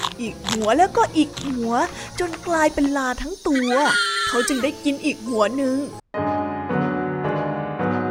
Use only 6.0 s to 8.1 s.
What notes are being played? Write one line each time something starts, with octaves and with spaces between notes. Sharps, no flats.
F#2 D3 G#3 D#5
D2 D3 F#3 B3
D#2 D3 G#3 D4
G#2 F#3 B3